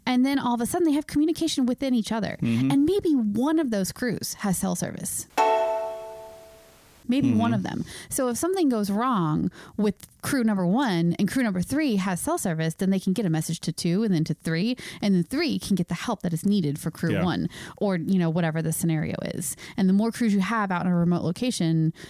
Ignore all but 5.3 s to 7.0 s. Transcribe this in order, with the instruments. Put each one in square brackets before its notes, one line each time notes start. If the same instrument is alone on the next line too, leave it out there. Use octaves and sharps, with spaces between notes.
[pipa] F#4 A4 E5